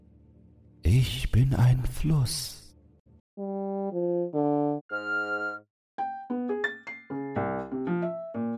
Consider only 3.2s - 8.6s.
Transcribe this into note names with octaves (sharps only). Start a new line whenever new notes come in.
G3
F3
D3
G#2 F6
G5
B3
G#4
A6
C7
C#3
C2
C3
F3
E5
A#2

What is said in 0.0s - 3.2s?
Ich bin ein Fluss.